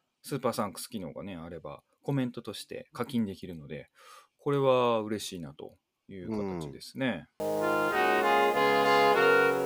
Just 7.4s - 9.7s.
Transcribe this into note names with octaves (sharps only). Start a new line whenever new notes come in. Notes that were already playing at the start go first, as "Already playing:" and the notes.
Already playing: G#2 D#3 G#3
F4
A#2 G#3 C#4 D#4 F#4
F4 G#4
C#3 G#3 B3 F4 G#4
F4 G#4
C#3 F#3 B3 F#4 A#4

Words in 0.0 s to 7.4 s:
スーパーサンクス機能がね、あれば、コメントとして課金できるので、これは嬉しいなという形ですね。